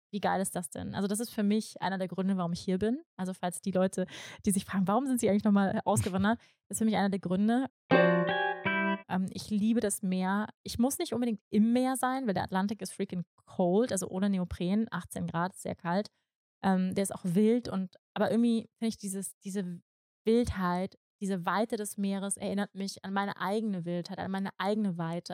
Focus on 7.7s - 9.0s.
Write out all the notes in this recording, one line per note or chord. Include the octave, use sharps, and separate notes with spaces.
F3 C4 F#4 D5
G4 G#5
G3 E4 G6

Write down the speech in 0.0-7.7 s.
Wie geil ist das denn? Also das ist für mich einer der Gründe, warum ich hier bin. Also falls die Leute, die sich fragen, warum sind sie eigentlich nochmal ausgewandert, ist für mich einer der Gründe.